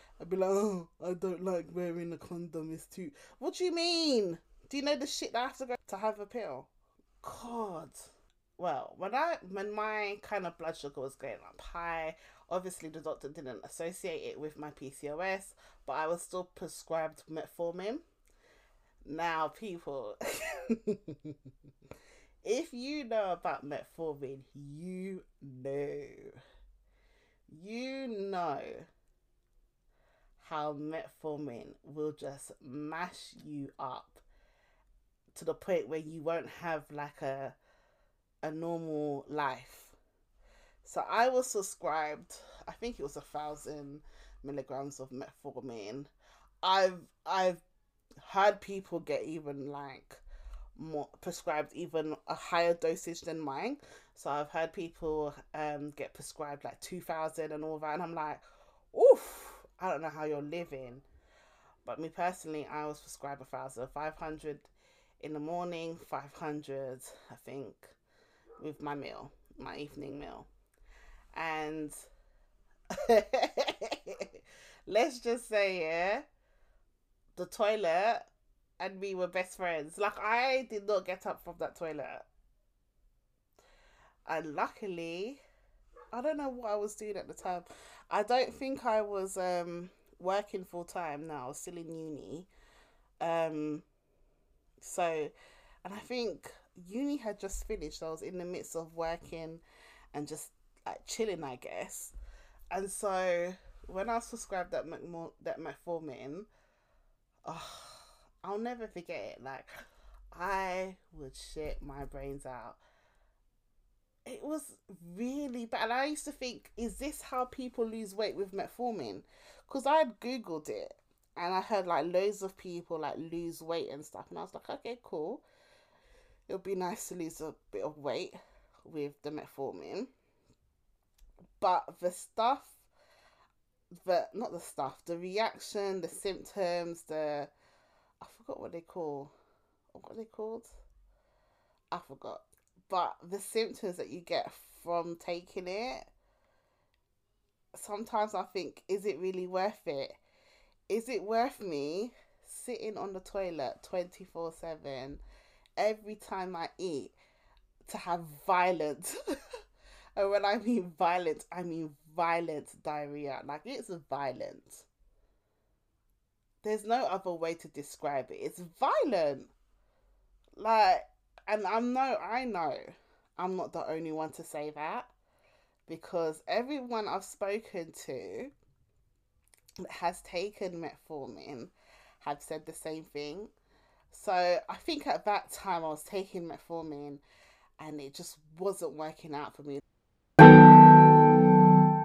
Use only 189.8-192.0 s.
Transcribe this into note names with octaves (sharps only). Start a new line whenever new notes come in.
D#3 F#3 B3 A4 G5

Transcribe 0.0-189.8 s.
I'd be like, oh, I don't like wearing a condom. It's too. What do you mean? Do you know the shit that I have to go to have a pill? God. Well, when I when my kind of blood sugar was going up high, obviously the doctor didn't associate it with my PCOS, but I was still prescribed metformin. Now, people, if you know about metformin, you know, you know how metformin will just mash you up to the point where you won't have like a a normal life. So I was subscribed. I think it was a thousand milligrams of metformin. I've I've heard people get even like more prescribed even a higher dosage than mine. So I've heard people um get prescribed like two thousand and all that, and I'm like, oof, I don't know how you're living. But me personally, I was prescribed a thousand five hundred in the morning, 500, I think, with my meal, my evening meal. And let's just say, yeah, the toilet and me were best friends. Like, I did not get up from that toilet. And luckily, I don't know what I was doing at the time. I don't think I was um, working full time now, still in uni. Um, so, and I think uni had just finished. I was in the midst of working and just like chilling, I guess. And so when I was prescribed that Macmor- that metformin, oh, I'll never forget it. Like I would shit my brains out. It was really bad. I used to think, is this how people lose weight with metformin? Because I had googled it and I heard like loads of people like lose weight and stuff, and I was like, okay, cool. It'll be nice to lose a bit of weight with the metformin. but the stuff the not the stuff, the reaction, the symptoms, the I forgot what they call what are they called? I forgot. But the symptoms that you get from taking it, sometimes I think, is it really worth it? Is it worth me sitting on the toilet 24 7 every time I eat to have violent? and when I mean violent, I mean violent diarrhea. Like it's violent. There's no other way to describe it. It's violent. Like, and I know, I know, I'm not the only one to say that because everyone I've spoken to that has taken metformin have said the same thing. So I think at that time I was taking metformin and it just wasn't working out for me.